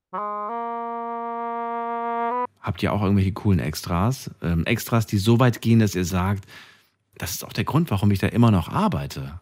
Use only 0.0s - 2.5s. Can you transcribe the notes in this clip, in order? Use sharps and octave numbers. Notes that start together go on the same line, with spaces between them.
F#3
G#3
A#3
B3